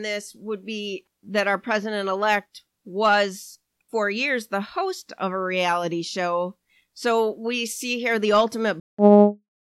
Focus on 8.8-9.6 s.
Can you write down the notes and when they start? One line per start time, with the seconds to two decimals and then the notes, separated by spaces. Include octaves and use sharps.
9.00 G#3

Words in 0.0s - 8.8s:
this would be that our president elect was for years the host of a reality show. So we see here the ultimate